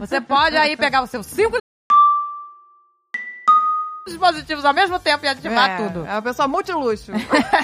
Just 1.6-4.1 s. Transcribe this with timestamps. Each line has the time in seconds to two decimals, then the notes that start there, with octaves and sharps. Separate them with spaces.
1.90 D6
3.14 B6
3.48 D#6